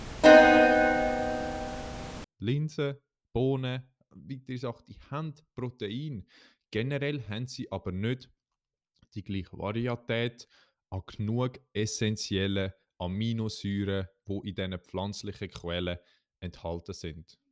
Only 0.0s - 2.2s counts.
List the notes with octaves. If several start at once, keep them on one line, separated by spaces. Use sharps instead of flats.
B3 C4 D#4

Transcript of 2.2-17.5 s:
Linsen, Bohnen, weitere Sachen, die haben Protein. Generell haben sie aber nicht die gleiche Varietät an genug essentiellen Aminosäuren, die in diesen pflanzlichen Quellen enthalten sind.